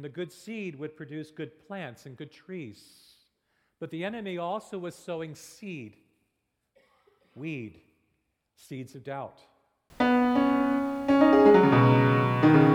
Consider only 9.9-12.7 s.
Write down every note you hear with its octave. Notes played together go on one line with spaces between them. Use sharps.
B3
C#4
C#4
D#4
G#4
G#3
F#3
C#3
B2
D#3
C#3